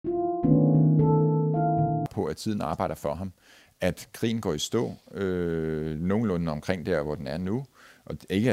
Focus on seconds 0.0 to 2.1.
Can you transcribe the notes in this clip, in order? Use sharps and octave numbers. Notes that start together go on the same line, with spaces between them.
E4 F4
D3 D#3 A3 B3 C#4 D4
D#3
D#3 A4
E4 F5
A#2 D3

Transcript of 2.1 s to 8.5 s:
på, at tiden arbejder for ham. At krigen går i stå øh, nogenlunde omkring der, hvor den er nu. Og ikke,